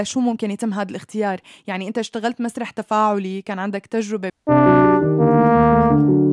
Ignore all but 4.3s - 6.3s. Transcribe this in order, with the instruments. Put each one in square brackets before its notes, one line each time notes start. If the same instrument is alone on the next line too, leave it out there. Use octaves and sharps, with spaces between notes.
[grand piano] C3 [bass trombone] D4
[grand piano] F#3
G4
D#3
[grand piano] D3 [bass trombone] A#3
[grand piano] A3
D#2
A3
D3
F#3